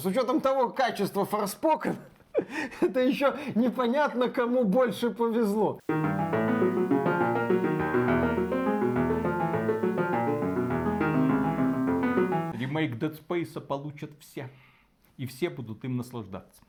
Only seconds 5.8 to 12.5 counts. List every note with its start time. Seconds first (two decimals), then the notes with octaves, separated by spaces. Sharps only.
5.89 D#3
6.04 G2
6.19 E3
6.33 A2
6.48 B3
6.61 F#3
6.77 F#3
6.91 C#3
7.06 F3
7.20 A#2
7.35 A#3
7.50 F#3
7.64 D#3
7.79 D#2
7.94 B2
8.08 E2
8.23 A#3
8.37 F#3
8.52 C4
8.66 G#3
8.81 B2
8.96 E2
9.10 A3
9.25 F3
9.40 E3
9.53 A2
9.68 A3
9.83 F#3
9.98 F3
10.13 A#2
10.27 D3
10.42 F#2
10.56 B2
10.70 E2
10.86 G#3
11.01 D#3
11.14 C3
11.29 C#2
11.44 E3
11.58 C3
11.73 C3
11.87 F2
12.03 B3
12.17 F#3
12.32 E3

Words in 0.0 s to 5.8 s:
С учетом того качества Forspoken. Это еще непонятно, кому больше повезло.